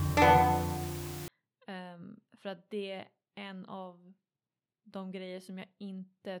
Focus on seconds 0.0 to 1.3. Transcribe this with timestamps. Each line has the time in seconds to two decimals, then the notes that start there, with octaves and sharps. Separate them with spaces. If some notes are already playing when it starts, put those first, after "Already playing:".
Already playing: F2 D3
0.17 D4
0.22 F3 B3